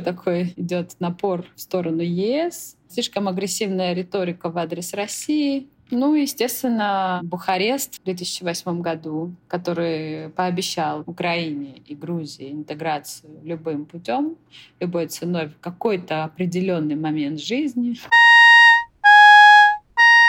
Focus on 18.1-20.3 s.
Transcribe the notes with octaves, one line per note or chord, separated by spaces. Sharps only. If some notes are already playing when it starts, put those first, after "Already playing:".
A#5
G#5
A#5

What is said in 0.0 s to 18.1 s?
такой идет напор в сторону ЕС, слишком агрессивная риторика в адрес России, ну, естественно, Бухарест в 2008 году, который пообещал Украине и Грузии интеграцию любым путем, любой ценой в какой-то определенный момент жизни.